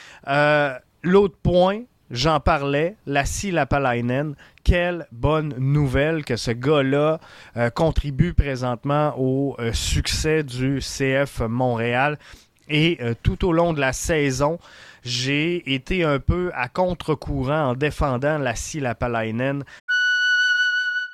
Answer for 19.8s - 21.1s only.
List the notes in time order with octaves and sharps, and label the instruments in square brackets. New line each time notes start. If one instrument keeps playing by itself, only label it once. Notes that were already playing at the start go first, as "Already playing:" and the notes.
[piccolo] F#6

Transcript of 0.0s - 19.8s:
Euh, l'autre point, j'en parlais, la Lapalainen, quelle bonne nouvelle que ce gars-là euh, contribue présentement au succès du CF Montréal Et euh, tout au long de la saison, j'ai été un peu à contre-courant en défendant la Lapalainen